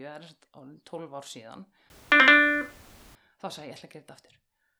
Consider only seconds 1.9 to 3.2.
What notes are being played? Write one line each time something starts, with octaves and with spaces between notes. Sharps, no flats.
D4
C4
D4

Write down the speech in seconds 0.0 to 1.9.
það er svona orðin 12 ár síðan